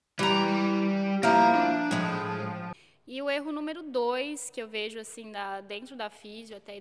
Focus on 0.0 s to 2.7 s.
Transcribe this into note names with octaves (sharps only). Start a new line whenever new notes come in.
E3 G3 A#5
F3 A#3 E4 A#5
D4
A2 F3 G#3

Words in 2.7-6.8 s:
E o erro número dois, que eu vejo assim, da, dentro da físio até aí